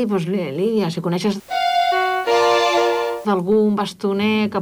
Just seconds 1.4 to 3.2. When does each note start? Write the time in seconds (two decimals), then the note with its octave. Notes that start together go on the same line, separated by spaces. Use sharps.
1.51 F5 F#5
1.92 F#4
2.27 F4 A#4 D5 A5
2.77 A#4